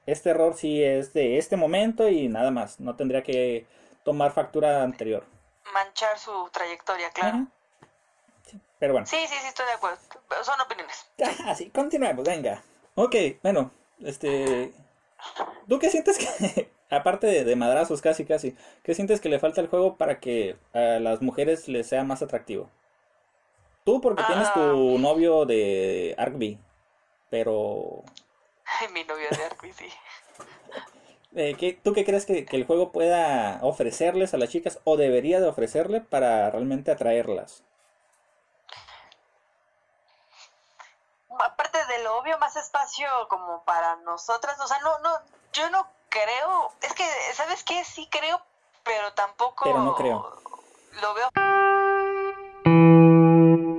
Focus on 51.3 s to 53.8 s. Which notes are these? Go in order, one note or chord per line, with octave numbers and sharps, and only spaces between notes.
G4
E3